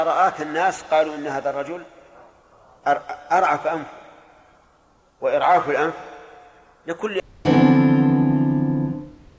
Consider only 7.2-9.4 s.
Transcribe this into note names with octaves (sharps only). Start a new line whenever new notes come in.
D3 E3 F3 B3 C4 D4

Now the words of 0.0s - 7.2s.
رآك الناس قالوا إن هذا الرجل أرعف أنفه وإرعاف الأنف لكل